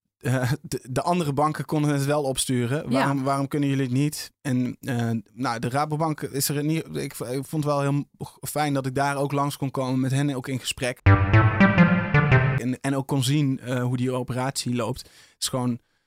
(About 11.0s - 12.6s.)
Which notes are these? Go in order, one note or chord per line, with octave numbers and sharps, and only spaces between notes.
G2
A2
G3
F3
D3
C3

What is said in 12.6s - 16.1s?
En, en ook kon zien eh, hoe die operatie loopt. Het is gewoon.